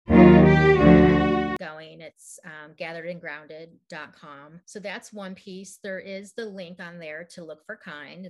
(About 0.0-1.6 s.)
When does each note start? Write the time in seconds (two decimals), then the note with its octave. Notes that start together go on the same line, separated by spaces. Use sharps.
0.10 D#2 D#3 F#3 F4
0.44 G4
0.79 D2 D3 F3 F#4